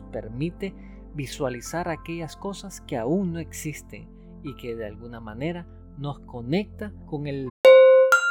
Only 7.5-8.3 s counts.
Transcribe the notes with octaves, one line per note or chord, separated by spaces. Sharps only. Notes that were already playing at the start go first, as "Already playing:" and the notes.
C5
F6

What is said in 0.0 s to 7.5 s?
permite visualizar aquellas cosas que aún no existen y que de alguna manera nos conecta con el